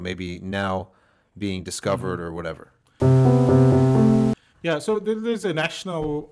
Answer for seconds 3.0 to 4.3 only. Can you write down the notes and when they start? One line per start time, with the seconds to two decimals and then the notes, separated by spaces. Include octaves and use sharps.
3.02 C3
3.25 B3
3.49 C3
3.72 C3
3.95 A3